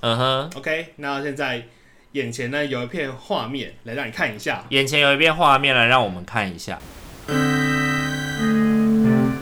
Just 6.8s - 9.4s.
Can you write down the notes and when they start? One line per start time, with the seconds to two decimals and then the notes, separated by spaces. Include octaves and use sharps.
7.28 D3 C4 D#5 E5 G6 B6
8.38 A3 G#4 D#5
9.04 C3 D5